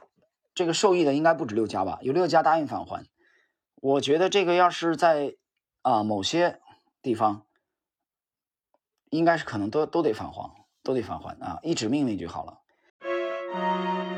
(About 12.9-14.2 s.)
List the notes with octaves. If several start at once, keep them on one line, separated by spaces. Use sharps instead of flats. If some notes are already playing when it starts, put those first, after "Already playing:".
F4 C#5 E5
F#3 F4 D#5 A#5